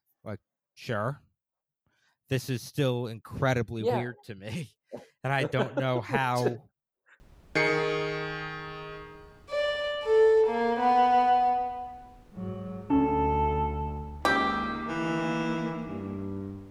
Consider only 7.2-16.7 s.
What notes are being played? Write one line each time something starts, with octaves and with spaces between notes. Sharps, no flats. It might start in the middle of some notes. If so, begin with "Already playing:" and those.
D#3 G#4 C7 C#7
D5
A4
A#3
B3
G#2 F#3
D2 C#4 A4
C#2 D#3 A#3 G4 D6 E6
E3
G2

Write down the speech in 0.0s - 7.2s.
Like sure this is still incredibly Yeah. weird to me and i don't know how